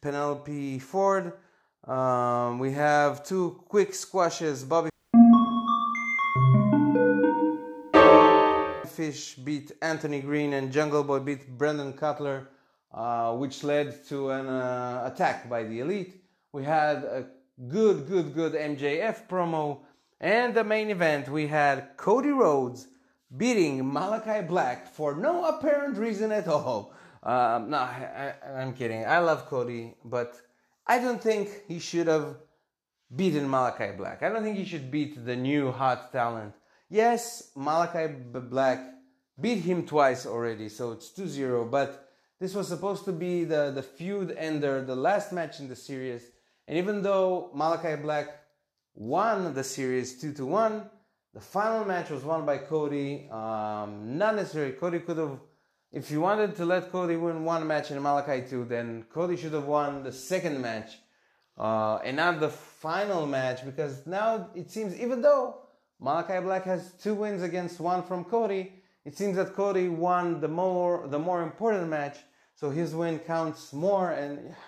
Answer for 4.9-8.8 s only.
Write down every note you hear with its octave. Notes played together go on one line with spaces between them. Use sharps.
A#3
C#6
D6
C7
C#6
C3
G#3
D4
B4
D#4
D#4 G4 A4 C5 C#5 D#5